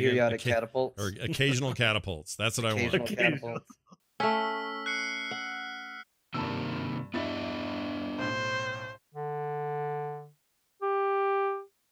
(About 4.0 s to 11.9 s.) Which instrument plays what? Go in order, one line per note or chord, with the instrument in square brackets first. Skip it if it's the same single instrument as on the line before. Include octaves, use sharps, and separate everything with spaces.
[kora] A3 C#4 [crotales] E6 F6 B6
[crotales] F#6 C7 C#7
[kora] F#5
[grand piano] G2 A5 E6 [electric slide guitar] C3 D#3 A#3
[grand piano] G2 E4 A6 [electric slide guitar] B3 D4 D#5
[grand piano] B1 A2 [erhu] C5
[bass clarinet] D3
G4